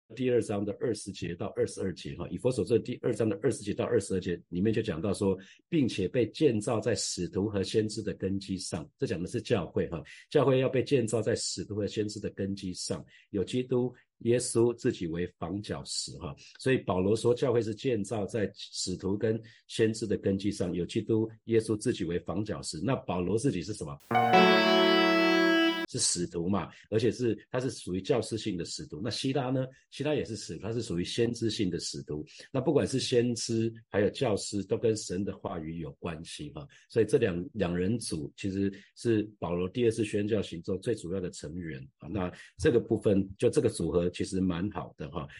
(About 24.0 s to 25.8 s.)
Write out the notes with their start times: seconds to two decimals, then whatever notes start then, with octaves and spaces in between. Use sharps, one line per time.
24.11 A#2 F#5
24.33 F#3 A3 E4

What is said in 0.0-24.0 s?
第二章的二十节到二十二节哈，以佛所书的第二章的二十节到二十二节里面就讲到说，并且被建造在使徒和先知的根基上。这讲的是教会哈，教会要被建造在使徒和先知的根基上，有基督。耶稣自己为房角石哈，所以保罗说教会是建建造在使徒跟先知的根基上，有基督耶稣自己为房角石。那保罗自己是什么？